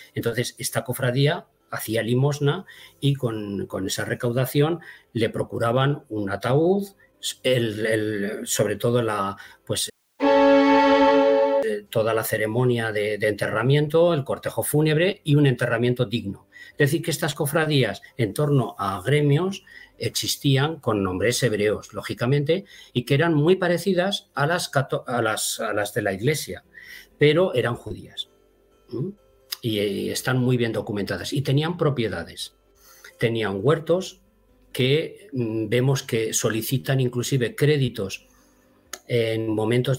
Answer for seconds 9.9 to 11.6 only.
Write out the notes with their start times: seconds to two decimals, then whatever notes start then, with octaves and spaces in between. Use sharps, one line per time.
10.22 C#4 A4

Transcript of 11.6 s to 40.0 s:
eh, toda la ceremonia de, enterramiento, el cortejo fúnebre y un enterramiento digno. Es decir, que estas cofradías en torno a gremios existían con nombres hebreos, lógicamente, y que eran muy parecidas a las, de la iglesia, pero eran judías. Y están muy bien documentadas. Y tenían propiedades. Tenían huertos que mm, vemos que solicitan inclusive créditos en momentos